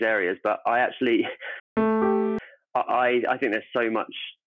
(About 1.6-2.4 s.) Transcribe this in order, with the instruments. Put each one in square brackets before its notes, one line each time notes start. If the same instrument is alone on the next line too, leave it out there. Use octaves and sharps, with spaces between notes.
[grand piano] A3
G4